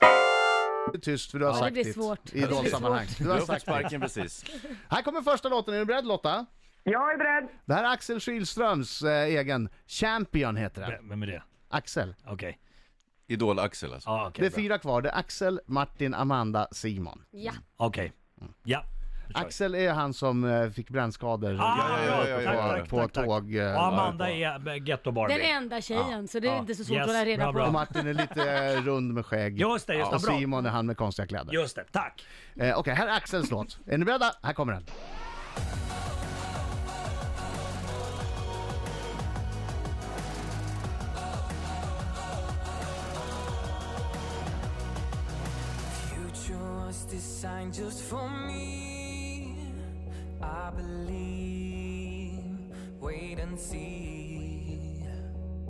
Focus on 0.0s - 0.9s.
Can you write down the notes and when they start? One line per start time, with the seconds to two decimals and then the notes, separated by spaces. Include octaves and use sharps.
0.02 G4 A4 C5 D5 D#5 F5 F#5 B5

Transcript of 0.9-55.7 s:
är tyst för du har Ja, det sagt blir ditt svårt. i Det blir svårt. Du Du har har fått sagt ditt. sparken precis. Här kommer första låten, är du beredd Lotta? Jag är beredd. Det här är Axel Schylströms eh, egen Champion heter den. Vem- är det? Axel. Okej. Idol-Axel alltså. Ja, okej. Det är bra. fyra kvar. Det är Axel, Martin, Amanda, Simon. Ja. Okej. Ja. vi. Axel är han som eh, fick brännskador Ah, Ja, ja, ja, ja, på, ja, tack, på tack, tack. tåg. eh, Och Amanda på- är eh, Ghetto Barbie. Den enda tjejen, så det är Ja. inte så svårt Yes, att hålla reda bra, på. bra. Och Martin är lite eh, rund med skägg. Just det, just det, och bra. Simon är han med konstiga kläder. Just det, tack. Eh, Okej, här är Axels låt. Är ni beredda? Här kommer den. For me. I believe. Wait and see.